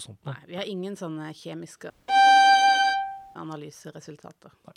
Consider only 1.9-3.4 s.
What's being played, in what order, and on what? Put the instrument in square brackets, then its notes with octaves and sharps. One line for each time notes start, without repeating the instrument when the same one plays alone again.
[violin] G5 G6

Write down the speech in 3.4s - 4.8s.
analyseresultater.